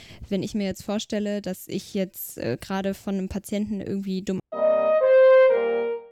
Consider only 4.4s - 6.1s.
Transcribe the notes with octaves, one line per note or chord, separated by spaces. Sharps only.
C3 G3 A#3 D#5
C5
A#2 G3 A#3 A#4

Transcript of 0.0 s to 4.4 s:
wenn ich mir jetzt vorstelle, dass ich jetzt äh, gerade von einem Patienten irgendwie dumm